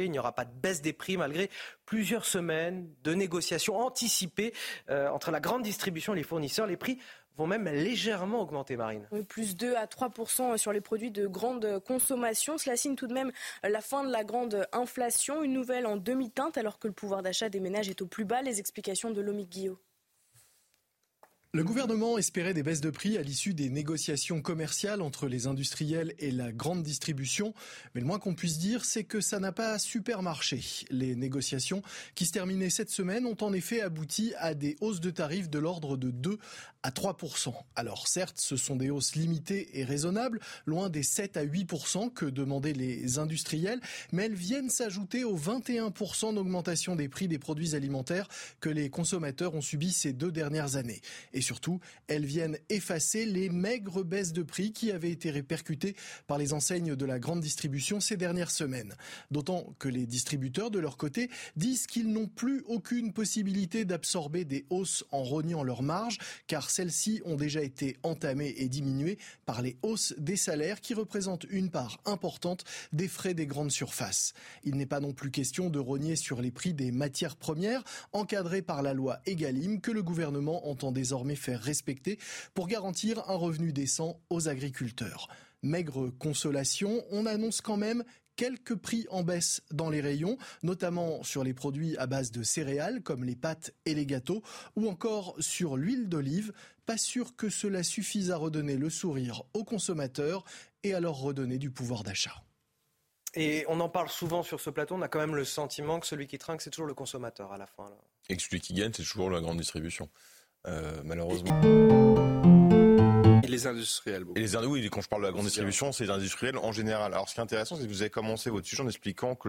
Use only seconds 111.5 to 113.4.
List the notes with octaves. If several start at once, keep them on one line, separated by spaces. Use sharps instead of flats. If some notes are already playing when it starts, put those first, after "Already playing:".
Already playing: D#3 D5
A3
C3 D5
C3 D5
F3
A3
A2
A2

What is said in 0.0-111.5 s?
Il n'y aura pas de baisse des prix malgré plusieurs semaines de négociations anticipées euh, entre la grande distribution et les fournisseurs. Les prix vont même légèrement augmenter, Marine. plus 2 à 3% sur les produits de grande consommation. Cela signe tout de même la fin de la grande inflation. Une nouvelle en demi-teinte alors que le pouvoir d'achat des ménages est au plus bas. Les explications de Lomic Guillot. Le gouvernement espérait des baisses de prix à l'issue des négociations commerciales entre les industriels et la grande distribution, mais le moins qu'on puisse dire, c'est que ça n'a pas super marché. Les négociations qui se terminaient cette semaine ont en effet abouti à des hausses de tarifs de l'ordre de 2 à 3 Alors certes, ce sont des hausses limitées et raisonnables, loin des 7 à 8 que demandaient les industriels, mais elles viennent s'ajouter aux 21 d'augmentation des prix des produits alimentaires que les consommateurs ont subi ces deux dernières années. Surtout, elles viennent effacer les maigres baisses de prix qui avaient été répercutées par les enseignes de la grande distribution ces dernières semaines. D'autant que les distributeurs, de leur côté, disent qu'ils n'ont plus aucune possibilité d'absorber des hausses en rognant leurs marges, car celles-ci ont déjà été entamées et diminuées par les hausses des salaires qui représentent une part importante des frais des grandes surfaces. Il n'est pas non plus question de rogner sur les prix des matières premières, encadrés par la loi Egalim que le gouvernement entend désormais faire respecter pour garantir un revenu décent aux agriculteurs. Maigre consolation, on annonce quand même quelques prix en baisse dans les rayons, notamment sur les produits à base de céréales comme les pâtes et les gâteaux, ou encore sur l'huile d'olive. Pas sûr que cela suffise à redonner le sourire aux consommateurs et à leur redonner du pouvoir d'achat. Et on en parle souvent sur ce plateau, on a quand même le sentiment que celui qui trinque, c'est toujours le consommateur à la fin. Et que celui qui gagne, c'est toujours la grande distribution. Euh, malheureusement.